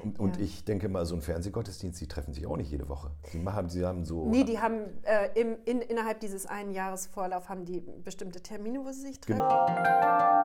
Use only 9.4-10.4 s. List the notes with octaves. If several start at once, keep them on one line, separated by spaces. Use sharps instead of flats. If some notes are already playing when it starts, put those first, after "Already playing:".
Already playing: D#3 C4 G4 A#4
A#3
F3
F5
F4 G5
D4 A5
D4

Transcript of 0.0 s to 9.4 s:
Und, ja. und, ich denke mal, so ein Fernsehgottesdienst, die treffen sich auch nicht jede Woche. Sie, machen, sie haben so. Nee, die haben äh, im, in, innerhalb dieses einen Jahres Vorlauf haben die bestimmte Termine, wo sie sich treffen.